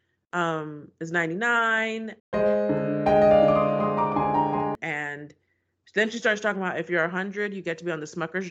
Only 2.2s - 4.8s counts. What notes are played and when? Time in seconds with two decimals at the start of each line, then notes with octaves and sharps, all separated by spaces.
2.33 G#3 C5 D#5
2.69 D3
3.06 G#3 D#5 G5
3.22 D#5
3.31 D5 F5
3.42 D3
3.48 D6
3.55 C6 D#6
3.79 G#3 C6 D#6
3.97 A#5 D6
4.12 D6
4.16 D3 G#5 C6
4.34 G5 A#5
4.53 G#3 G#5 C6